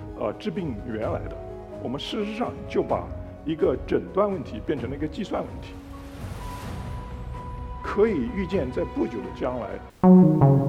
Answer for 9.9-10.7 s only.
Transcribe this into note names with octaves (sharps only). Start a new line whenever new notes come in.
F#3
D#3
C#3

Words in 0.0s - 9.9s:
呃致病源来的。我们事实上就把一个诊断问题变成了一个计算问题。可以预见，在不久的将来，